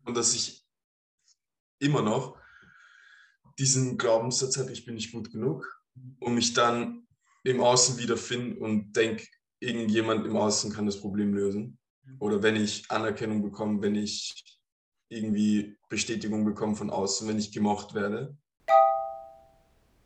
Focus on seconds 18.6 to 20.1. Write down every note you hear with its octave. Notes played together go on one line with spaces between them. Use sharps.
E5 G5 D#6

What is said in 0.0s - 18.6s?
und dass ich immer noch diesen Glaubenssatz habe, ich bin nicht gut genug und mich dann im Außen wiederfinde und denke, irgendjemand im Außen kann das Problem lösen. Oder wenn ich Anerkennung bekomme, wenn ich irgendwie Bestätigung bekomme von außen, wenn ich gemocht werde,